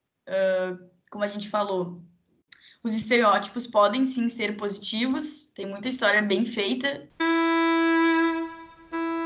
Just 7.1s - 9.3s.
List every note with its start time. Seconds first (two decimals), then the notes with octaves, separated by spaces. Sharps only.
7.20 E4
8.93 E4